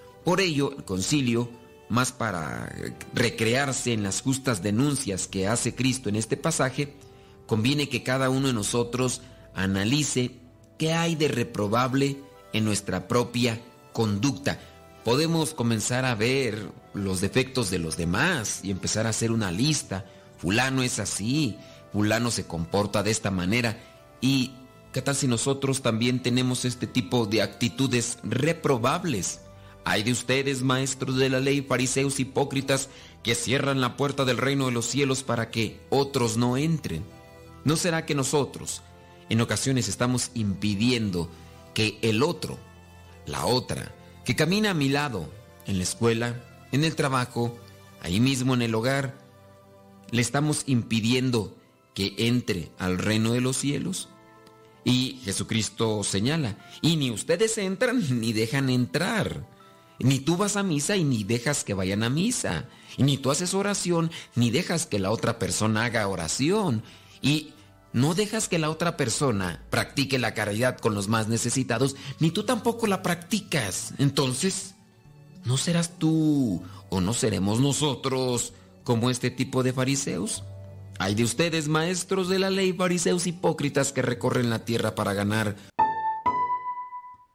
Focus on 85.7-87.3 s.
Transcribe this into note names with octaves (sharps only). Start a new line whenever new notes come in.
A5
B5